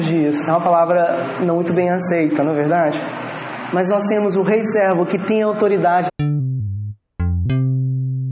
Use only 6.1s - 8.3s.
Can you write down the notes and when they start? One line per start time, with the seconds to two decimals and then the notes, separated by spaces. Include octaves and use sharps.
6.19 D3
6.40 C3
6.60 G#2
6.67 G2
6.76 G#2
7.20 F2
7.46 B2
7.50 C3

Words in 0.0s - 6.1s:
dias. É uma palavra não muito bem aceita, não é verdade? Mas nós temos o rei servo que tem autoridade